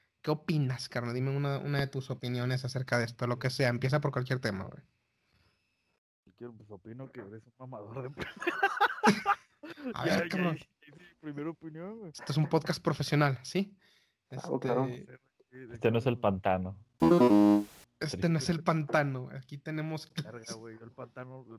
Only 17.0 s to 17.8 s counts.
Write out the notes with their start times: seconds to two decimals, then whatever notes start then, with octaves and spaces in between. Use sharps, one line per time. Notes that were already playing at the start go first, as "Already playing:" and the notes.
17.02 E2
17.11 F3
17.20 B2
17.29 G#2